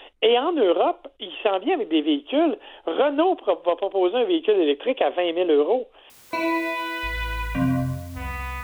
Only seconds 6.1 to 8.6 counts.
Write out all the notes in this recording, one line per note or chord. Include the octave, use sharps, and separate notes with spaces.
E4 B4
A1
F2 C3
C2 B3